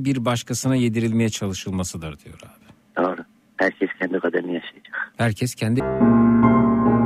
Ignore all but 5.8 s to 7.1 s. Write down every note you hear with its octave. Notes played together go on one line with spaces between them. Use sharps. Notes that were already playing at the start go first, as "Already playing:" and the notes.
Already playing: C2
A#2 G#3
C2 C6
A#2 G#3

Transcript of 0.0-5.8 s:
bir başkasına yedirilmeye çalışılmasıdır diyor abi. Doğru. Herkes kendi kaderini yaşayacak. Herkes kendi